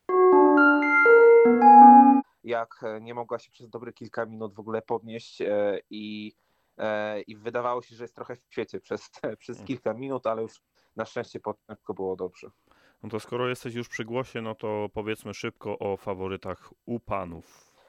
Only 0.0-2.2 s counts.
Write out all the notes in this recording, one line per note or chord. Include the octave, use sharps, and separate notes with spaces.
F#4
D4
F6
C7
A#4
B3
G#5
C#4